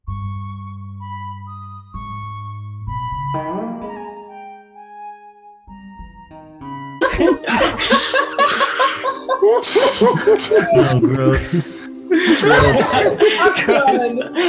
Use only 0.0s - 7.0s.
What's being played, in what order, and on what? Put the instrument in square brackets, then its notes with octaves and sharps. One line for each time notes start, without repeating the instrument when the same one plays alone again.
[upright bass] G2 [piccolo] C#6
[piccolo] B5
D#6
[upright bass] G#2 [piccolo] C#6
[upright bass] B2 [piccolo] B5
[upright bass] C#3
D#3
A#3
[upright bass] G#3 [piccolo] B5
[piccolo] A#5
G#5
A#5
G5
G#5
[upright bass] G3 [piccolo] A#5
[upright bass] E3
D#3
[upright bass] C#3 [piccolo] B5